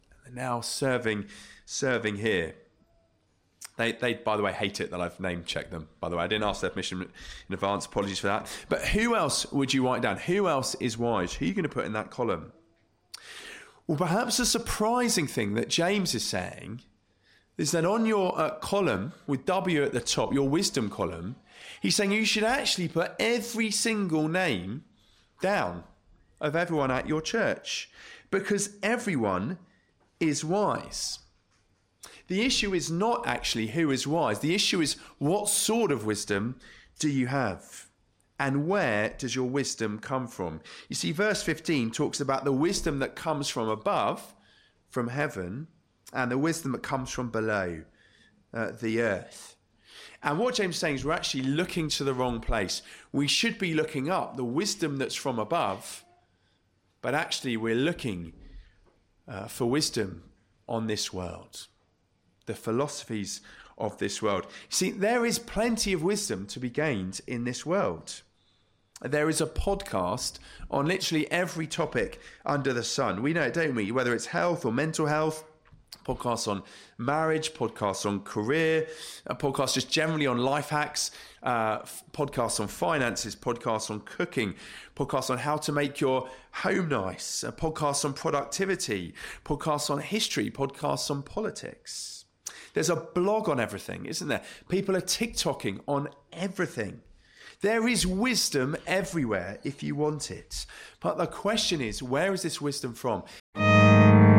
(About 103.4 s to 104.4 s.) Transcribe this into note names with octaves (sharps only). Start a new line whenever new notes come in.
G#2 D#3 F#3 A3 D#5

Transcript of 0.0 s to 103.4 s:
They're now serving, serving here. They, they, by the way, hate it that I've name checked them. By the way, I didn't ask their permission in advance. Apologies for that. But who else would you write down? Who else is wise? Who are you going to put in that column? Well, perhaps a surprising thing that James is saying is that on your uh, column with W at the top, your wisdom column, he's saying you should actually put every single name down of everyone at your church because everyone is wise. The issue is not actually who is wise. The issue is what sort of wisdom do you have? And where does your wisdom come from? You see, verse 15 talks about the wisdom that comes from above, from heaven, and the wisdom that comes from below uh, the earth. And what James is saying is we're actually looking to the wrong place. We should be looking up the wisdom that's from above, but actually we're looking uh, for wisdom on this world the philosophies of this world. See, there is plenty of wisdom to be gained in this world. There is a podcast on literally every topic under the sun. We know it, don't we? Whether it's health or mental health, podcasts on marriage, podcasts on career, a podcast just generally on life hacks, uh, podcasts on finances, podcasts on cooking, podcasts on how to make your home nice, a podcast on productivity, podcasts on history, podcasts on politics. There's a blog on everything, isn't there? People are TikToking on everything. There is wisdom everywhere if you want it. But the question is, where is this wisdom from?